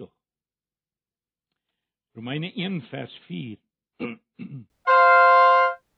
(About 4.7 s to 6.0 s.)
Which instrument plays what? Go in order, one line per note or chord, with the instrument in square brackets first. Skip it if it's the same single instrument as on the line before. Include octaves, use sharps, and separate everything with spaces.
[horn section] C5 F5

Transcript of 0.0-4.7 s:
tog. Romeine 1 vers 4.